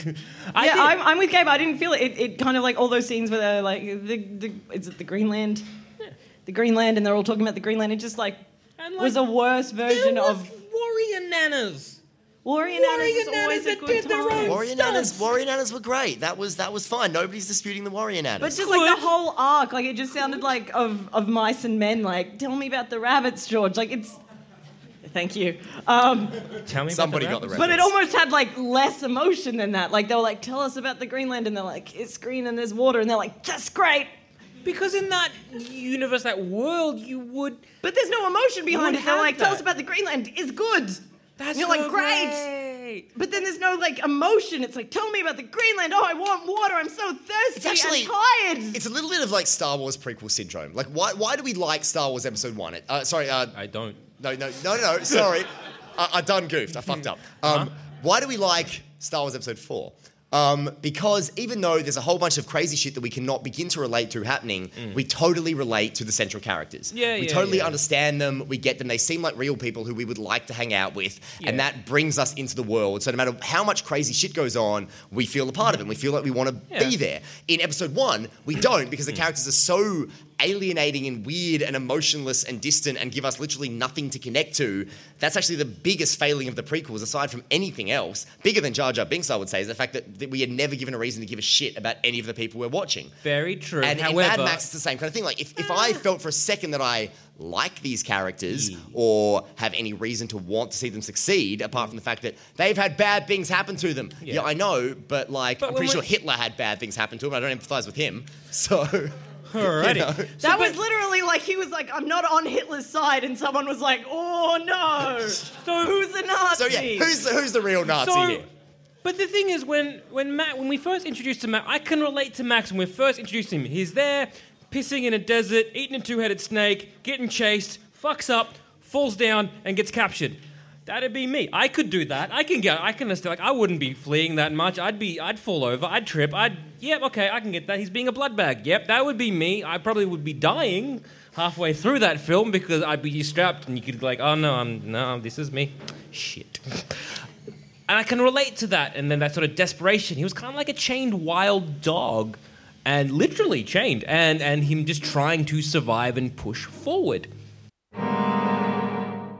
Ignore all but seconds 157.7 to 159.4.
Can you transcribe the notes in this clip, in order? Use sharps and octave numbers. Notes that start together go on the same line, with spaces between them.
A2 D3 G3 G#3 A#3 B3